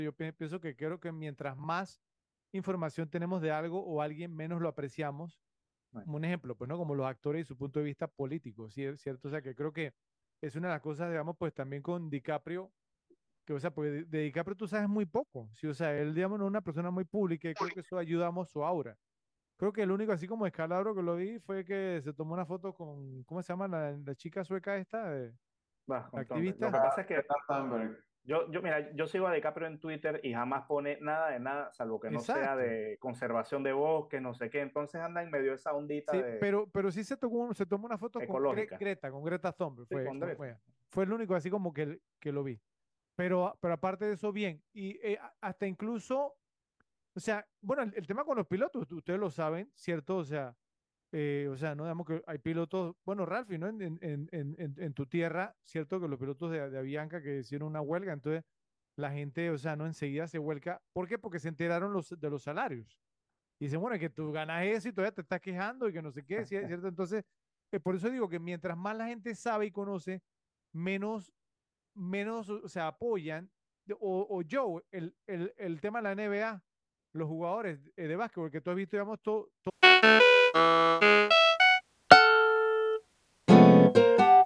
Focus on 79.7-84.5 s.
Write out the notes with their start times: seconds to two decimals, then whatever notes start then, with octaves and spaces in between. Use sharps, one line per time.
79.83 F#4
80.03 A3
80.20 B4
80.55 E3
81.01 G#3
81.31 E5
81.60 F#5
82.11 A4 F#5 F6
83.48 C3 F3 G#3 A3 B3 C#4
83.95 A#3 A#4 C5
84.18 G4 F#5 A5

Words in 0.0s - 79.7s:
Yo pi- pienso que creo que mientras más información tenemos de algo o alguien, menos lo apreciamos. Bueno. Como un ejemplo, pues, ¿no? Como los actores y su punto de vista político, ¿sí? ¿cierto? O sea, que creo que es una de las cosas, digamos, pues también con DiCaprio, que, o sea, pues de, de DiCaprio tú sabes muy poco, ¿sí? O sea, él, digamos, no es una persona muy pública y creo que eso ayudamos su aura. Creo que el único así como escalabro que lo vi fue que se tomó una foto con, ¿cómo se llama la, la chica sueca esta? Va, con Activista. Lo que pasa es que. Yo, yo, mira, yo sigo a DiCaprio en Twitter y jamás pone nada de nada, salvo que no sea Exacto. de conservación de bosques, no sé qué. Entonces anda en medio esa ondita Sí, de... pero, pero sí se tomó, se tomó una foto con Gre- Ecológica. Greta, con Greta Thunberg. Sí, Fue, con fue- Greta. fue- fue el único así como que, que lo vi. Pero, pero aparte de eso, bien. Y eh, hasta incluso, o sea, bueno, el, el tema con los pilotos, ustedes lo saben, ¿cierto? O sea, eh, o sea, no digamos que hay pilotos, bueno, Ralphie, ¿no? En, en, en, en, tu tierra, ¿cierto? Que los pilotos de, de Avianca que hicieron una huelga, entonces la gente, o sea, no enseguida se vuelca. ¿Por qué? Porque se enteraron los, de los salarios. Y dicen, bueno, es que tú ganas eso y todavía te estás quejando y que no sé qué, ¿sí- ¿cierto? Entonces, eh, por eso digo que mientras más la gente sabe y conoce, menos, menos, o sea, apoyan. O, o Joe, el, el, el tema de la NBA, los jugadores eh, de básquetbol, que tú has visto, digamos, todo